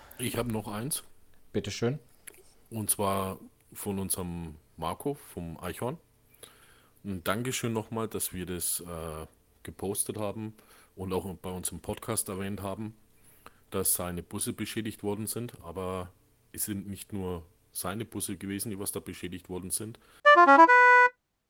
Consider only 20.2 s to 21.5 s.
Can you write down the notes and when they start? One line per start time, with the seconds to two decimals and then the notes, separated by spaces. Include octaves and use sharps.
20.26 D5
20.36 F4
20.47 C#4
20.58 E4
20.68 B4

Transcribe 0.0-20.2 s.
Ich habe noch eins. Bitteschön. Und zwar von unserem Marco vom Eichhorn. Ein Dankeschön nochmal, dass wir das äh, gepostet haben und auch bei uns im Podcast erwähnt haben, dass seine Busse beschädigt worden sind. Aber es sind nicht nur seine Busse gewesen, die was da beschädigt worden sind,